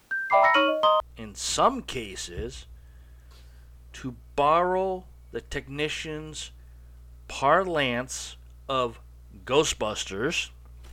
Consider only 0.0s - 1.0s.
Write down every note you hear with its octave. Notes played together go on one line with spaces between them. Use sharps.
G6
D5 E5 G5 B5 D6 C7
A#5 B5 E6 A#6 C#7
D#4 C#5 C#6 F6 D#7 F#7
D#5
D#5 A#5 C6 D#6 G7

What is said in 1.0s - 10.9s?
in some cases, to borrow the technician's parlance of Ghostbusters,